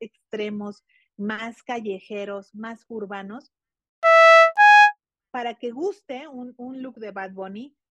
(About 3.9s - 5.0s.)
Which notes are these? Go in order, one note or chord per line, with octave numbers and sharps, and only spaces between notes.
E5
G#5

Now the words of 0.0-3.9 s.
extremos, más callejeros, más urbanos,